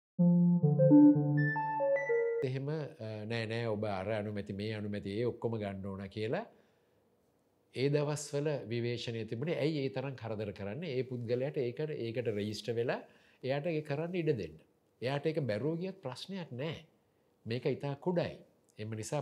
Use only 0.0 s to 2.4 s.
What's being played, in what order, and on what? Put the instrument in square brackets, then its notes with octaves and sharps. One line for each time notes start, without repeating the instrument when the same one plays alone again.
[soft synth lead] F3
D3
C5
D4
D3
A6
A5
C#5
B6
A#4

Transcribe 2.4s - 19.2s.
එහෙම නෑ නෑ ඔබ අර අනුමැති මේ අනුමැති ඒ ඔක්කොම ගන්න ඕන කියලා ඒ දවස්වල විවේශනය තිබුණේ ඇයි ඒ තරම් කරදර කරන්න ඒ පුද්ගලයට ඒකට ඒකට රෙයිස්ට වෙලා එයාට ඒ කරන්න ඉඩ දෙන්න. එයාට ඒක බැරුව ගියත් ප්‍රශ්නයක් නෑ. මේක ඉතා කුඩයි. එම නිසා